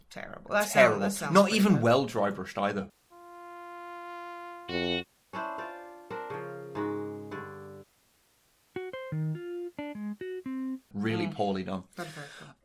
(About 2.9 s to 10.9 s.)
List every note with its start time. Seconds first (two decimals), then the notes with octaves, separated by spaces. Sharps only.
3.12 F4
4.69 F2 F#4
5.33 C#4 D4 E4 C5
5.58 F4 C5 D5
6.10 C4 D4 A#4
6.30 C#3 F3
6.75 G#2 G#3 F#4
7.31 G2 D3 D5
8.76 F#4
8.93 C5
9.12 D#3
9.35 F4
9.79 D4
9.95 G#3
10.21 F#4
10.46 C4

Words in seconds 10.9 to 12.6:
Really poorly done. That's very cool.